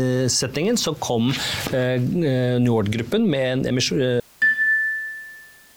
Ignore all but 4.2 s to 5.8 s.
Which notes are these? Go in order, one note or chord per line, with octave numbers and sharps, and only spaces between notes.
A6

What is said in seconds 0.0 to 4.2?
settingen så kom Nord-gruppen med en,